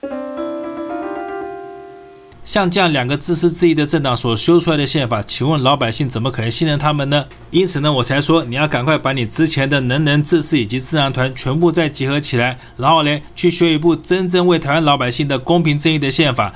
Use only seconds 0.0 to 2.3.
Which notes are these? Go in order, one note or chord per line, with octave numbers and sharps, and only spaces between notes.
C#4
C4 D4
D4 E4
D4 E4
D4 E4
D#4 F4
F4 G4
F4 G4
F4 G4
F4 G4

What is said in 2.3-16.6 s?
像这样两个自私自利的政党所修出来的宪法，请问老百姓怎么可能信任他们呢？因此呢，我才说你要赶快把你之前的能人志士以及智囊团全部再集合起来，然后呢，去修一部真正为台湾老百姓的公平正义的宪法。